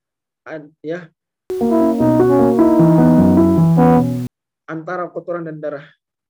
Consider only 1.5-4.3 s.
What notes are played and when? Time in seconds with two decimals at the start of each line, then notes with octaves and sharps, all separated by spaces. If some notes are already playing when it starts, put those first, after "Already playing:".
Already playing: F#4
1.61 A#3
1.71 E4
1.80 C#4
2.00 B2 D#4
2.20 F#4
2.29 C#4
2.39 A#3
2.58 D#4 E4
2.79 E3
2.98 B3
3.18 F#2
3.37 E4
3.58 E3
3.77 B3 C#4
3.97 B2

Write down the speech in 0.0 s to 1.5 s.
Ya,